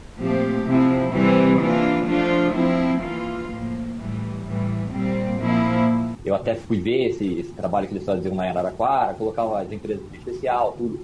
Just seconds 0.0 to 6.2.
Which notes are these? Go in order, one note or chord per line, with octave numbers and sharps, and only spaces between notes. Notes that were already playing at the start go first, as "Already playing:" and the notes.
A#2 F3 A3 C4 G4
C3 F3 C4 E4
C3 E3 G3 C4
E3 A#3 D4 F4
F3 A3 D4 F4
F3 C4 E4
E3 A#3 F4
A2 F3 A#3
A2 E3 G3
A2 E3 G3
A#2 G3 C4
A#2 F3 A#3 E4